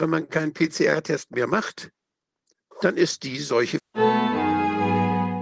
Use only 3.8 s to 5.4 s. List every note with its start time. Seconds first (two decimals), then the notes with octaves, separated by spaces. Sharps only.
3.96 B2 G#3 A3 B3 A4
4.34 F#2 D#3 G#3 G#4
4.74 G#2 F#3 B3